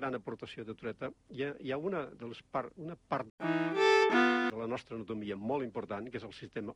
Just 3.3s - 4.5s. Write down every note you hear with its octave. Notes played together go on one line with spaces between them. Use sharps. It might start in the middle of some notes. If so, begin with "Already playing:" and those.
E3 D#4
G4 A4
B3 F4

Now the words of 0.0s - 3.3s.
gran aportació de Tureta. Hi ha, hi ha una, de les part, una part